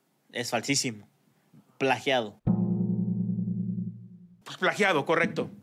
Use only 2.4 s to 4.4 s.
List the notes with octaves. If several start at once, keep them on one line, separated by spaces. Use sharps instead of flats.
A#2 F3 F#3 G#3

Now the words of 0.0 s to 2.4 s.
Es falsísimo. Plagiado.